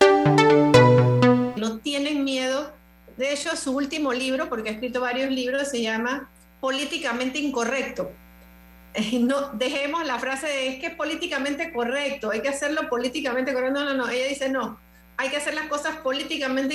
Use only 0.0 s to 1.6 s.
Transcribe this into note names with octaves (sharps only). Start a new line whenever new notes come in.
D4 G4
D3
A4
D4
B2 B4
B2
B3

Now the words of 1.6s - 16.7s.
no tienen miedo. De hecho, su último libro, porque ha escrito varios libros, se llama Políticamente Incorrecto. No dejemos la frase de es que es políticamente correcto, hay que hacerlo políticamente correcto. No, no, no. Ella dice no, hay que hacer las cosas políticamente